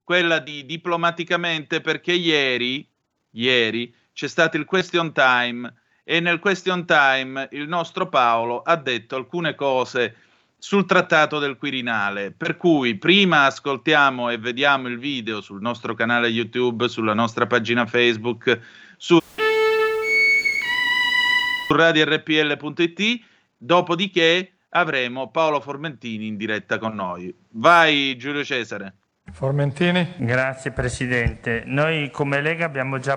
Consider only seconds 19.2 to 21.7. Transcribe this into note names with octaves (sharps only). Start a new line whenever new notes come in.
A4
C#7
B5